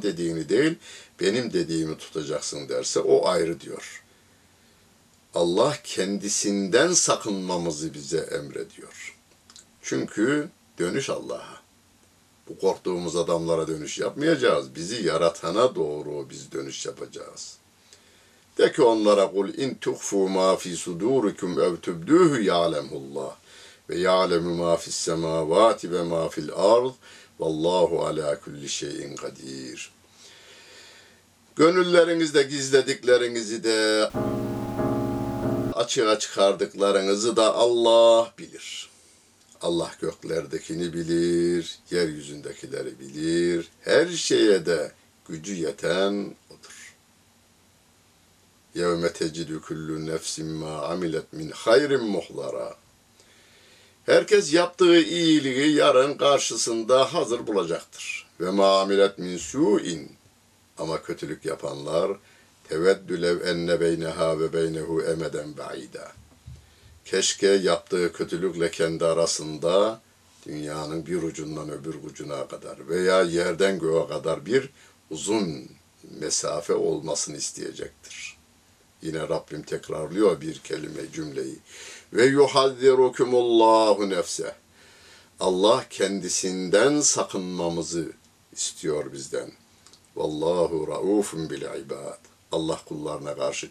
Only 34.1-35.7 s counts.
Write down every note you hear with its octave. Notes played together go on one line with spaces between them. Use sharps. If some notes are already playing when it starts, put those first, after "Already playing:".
C2 A#2 G#3 C#4
C2 A#2 G#3 C#4
C2 A#2 G#3 C#4